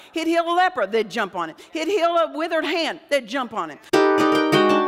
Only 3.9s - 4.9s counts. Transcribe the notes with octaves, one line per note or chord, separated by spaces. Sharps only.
D#4 G4 A4 B4
D#4 G4 B4 D5
A#4 G5
G#3 F#4 F#5 G5
D4 A5